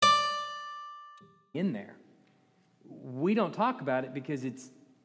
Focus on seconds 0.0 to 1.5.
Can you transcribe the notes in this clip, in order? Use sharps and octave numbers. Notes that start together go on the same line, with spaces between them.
D5